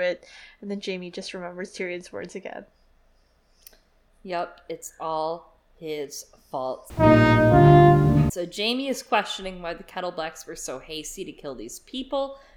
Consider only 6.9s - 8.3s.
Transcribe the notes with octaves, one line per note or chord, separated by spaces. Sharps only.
A#1 A2 G3 A#3 D#4
D2 D3 G3 D4 F4
D#2 D3 A3 D4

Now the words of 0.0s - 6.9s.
it. And then Jaime just remembers Tyrion's words again. Yep, it's all his fault.